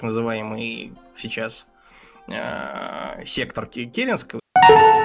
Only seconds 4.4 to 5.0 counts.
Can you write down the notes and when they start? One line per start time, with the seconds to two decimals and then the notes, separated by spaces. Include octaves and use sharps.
4.56 F#5
4.63 A#5
4.69 A4
4.76 A5